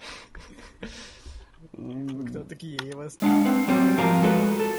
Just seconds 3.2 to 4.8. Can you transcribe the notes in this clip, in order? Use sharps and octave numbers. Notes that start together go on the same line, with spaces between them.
G#3 D4 F5 F#5
C4 B4
F#3 G3 C4
G#2 F3 A#4 F5 A#5
G#3 F#4 A4 B4
A4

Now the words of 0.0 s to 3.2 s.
Кто такие? Я вас